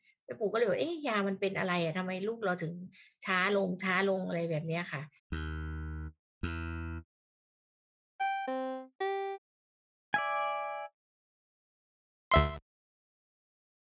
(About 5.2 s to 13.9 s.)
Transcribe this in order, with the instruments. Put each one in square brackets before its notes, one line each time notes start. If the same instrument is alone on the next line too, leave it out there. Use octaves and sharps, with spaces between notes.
[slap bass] D#2
E2
[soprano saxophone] G5
C4
G4
[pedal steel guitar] D5 E5 G#5
[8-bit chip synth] D2 E5 C6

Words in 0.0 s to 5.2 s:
แม่ปู่ก็เลยบอกเอ๊ะยามันเป็นอะไรอะทำไมลูกเราถึงช้าลงช้าลงอะไรแบบเนี้ยค่ะ